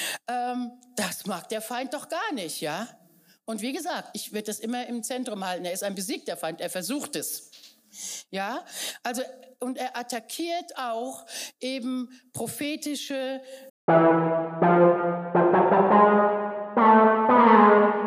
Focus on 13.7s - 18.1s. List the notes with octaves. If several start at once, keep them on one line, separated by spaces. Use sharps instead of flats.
E3
F3
F3
F#3
G3
G#3
A#3
A3
B3
A#3
A3
G#3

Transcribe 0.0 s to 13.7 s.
Ähm, das mag der Feind doch gar nicht, ja. Und wie gesagt, ich werde das immer im Zentrum halten. Er ist ein besiegter Feind. Er versucht es. Ja, also, und er attackiert auch eben prophetische